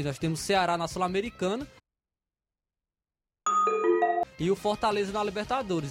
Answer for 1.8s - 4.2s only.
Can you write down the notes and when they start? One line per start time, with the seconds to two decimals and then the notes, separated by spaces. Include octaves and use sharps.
3.46 D#6
3.67 A4
3.84 F4
4.02 F5